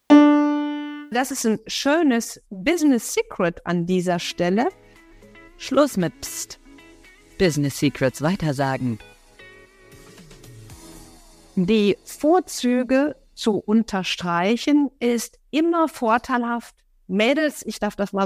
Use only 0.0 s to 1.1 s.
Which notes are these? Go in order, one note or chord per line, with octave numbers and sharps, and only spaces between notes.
D4